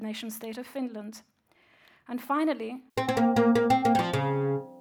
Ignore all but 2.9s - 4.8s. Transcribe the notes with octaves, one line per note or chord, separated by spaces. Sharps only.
C4
C4
A#3
A#3
A#3
C4
A#3
G3
F3
C#3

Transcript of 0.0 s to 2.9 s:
nation state of Finland. And finally,